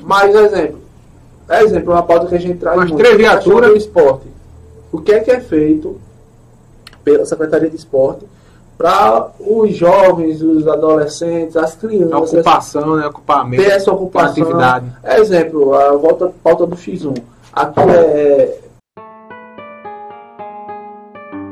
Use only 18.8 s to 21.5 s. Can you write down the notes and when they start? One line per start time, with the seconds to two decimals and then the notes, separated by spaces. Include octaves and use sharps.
18.97 A3
19.30 B4
19.58 D5
19.85 G#4
20.10 A#3
20.39 G#3
20.68 G#4
21.15 D5
21.32 G2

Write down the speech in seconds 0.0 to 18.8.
Mas, exemplo, é exemplo, uma pauta que a gente traz Umas muito, três a viaturas. do esporte. O que é que é feito pela Secretaria de Esporte para os jovens, os adolescentes, as A crianças ocupação, né? Ocupamento. ter essa ocupação. atividade. É exemplo, a volta pauta do X1. Aqui é